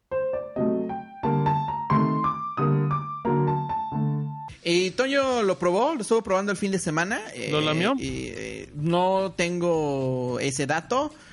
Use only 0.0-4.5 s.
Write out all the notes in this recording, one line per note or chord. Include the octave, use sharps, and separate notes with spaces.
C5
D5
C3 F#3 A3 D#5
G5
D3 G3 A#3 A5
A5
A#5
C3 D#3 A3 C6
D6
D3 G3 A#3 D#6
D6
D3 F#3 A#3 A#5
A5
A5
D3 A3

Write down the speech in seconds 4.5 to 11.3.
Y Toño lo probó, lo estuvo probando el fin de semana. eh, ¿Lo lamió? y, eh, no tengo ese dato,